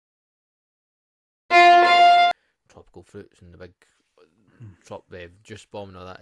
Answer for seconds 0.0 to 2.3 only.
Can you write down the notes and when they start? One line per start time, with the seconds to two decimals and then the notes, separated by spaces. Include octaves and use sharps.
1.51 F4
1.85 F5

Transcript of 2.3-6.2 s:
tropical fruits and the big Hmm. trop uh, juice bomb and all that.